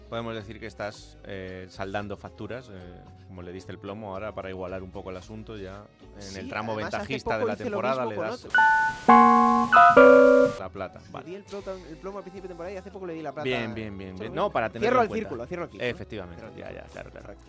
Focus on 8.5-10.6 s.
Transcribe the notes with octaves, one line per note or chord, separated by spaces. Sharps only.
A5 F#6
A#3 F#5 G#5 C6 C#6
F5 B5 D#6 E6 F#6
C4 B4 C#5 D5 D6 F6